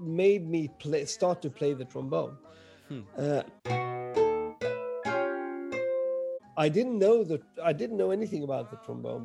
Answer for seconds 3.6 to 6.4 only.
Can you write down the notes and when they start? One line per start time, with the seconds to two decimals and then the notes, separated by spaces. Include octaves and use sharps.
3.65 B2 F#4
4.14 D#2 A4
4.61 B4 E5
5.05 C#4 F4 G4
5.72 C5